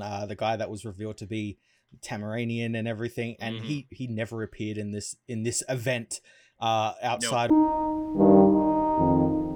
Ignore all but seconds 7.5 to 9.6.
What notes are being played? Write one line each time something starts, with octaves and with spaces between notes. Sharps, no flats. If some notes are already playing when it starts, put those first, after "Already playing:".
Already playing: D#4
G2 D#3
D#4
F2 D#3